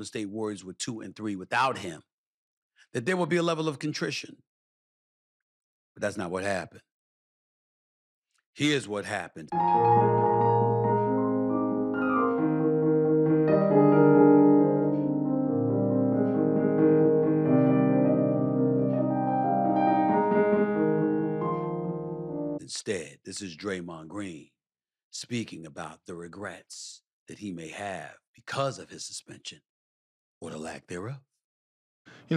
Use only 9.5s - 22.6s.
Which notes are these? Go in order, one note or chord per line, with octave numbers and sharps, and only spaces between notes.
F3 G#5
A#5
G#5
A#2 A#5
G#5
A#5
G#3 G#5
A#5
A#2 G#5
A#5
G#5
A#2 A#5
G#5
G#3
G#3 A#5
C4
C6
C4
D#4 D6
G#3
C4 F6
D#6
D6
A#3 C6
D#3
D#3
D#3
D#3
D#3
G3 D#5
D3 G#4
D3 A#4
D3 G#4
G3 A#4
D3 C5
A#4
D#4 C5
C4
C4
A#2
G3
C4
G#3
D#3
G#3
D#3
D#3
D#3
C3 D5
G3 D5
D4 C5
D#5
C3 D5
C3 D5
C3 A#4
G3 D5
D#5
D#4
G5
C4
G5
G3 F5
D#4
G5
D#4
G#3 A#5
G#3
G#3
D#3
D#3
D#3
F3 C6
F3
F3
F3
D4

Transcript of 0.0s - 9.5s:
State Warriors were two and three without him, that there would be a level of contrition. But that's not what happened. Here's what happened